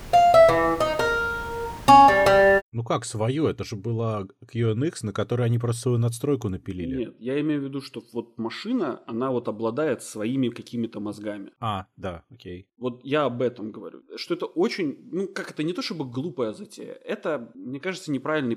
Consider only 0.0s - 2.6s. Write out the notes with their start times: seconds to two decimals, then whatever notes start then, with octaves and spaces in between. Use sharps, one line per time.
0.13 F5
0.34 E5
0.49 E3
0.80 D#4
0.99 A#4
1.88 C#4
2.08 G3
2.26 G3